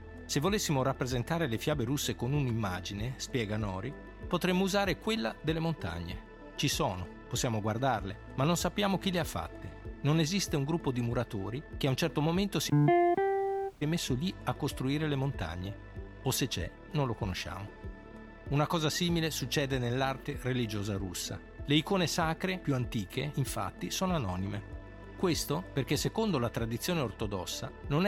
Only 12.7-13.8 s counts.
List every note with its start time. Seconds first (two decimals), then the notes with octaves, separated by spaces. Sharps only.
12.72 D3
12.88 F4
13.17 G4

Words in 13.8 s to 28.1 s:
è messo lì a costruire le montagne, o se c'è, non lo conosciamo. Una cosa simile succede nell'arte religiosa russa. Le icone sacre più antiche, infatti, sono anonime. Questo perché secondo la tradizione ortodossa non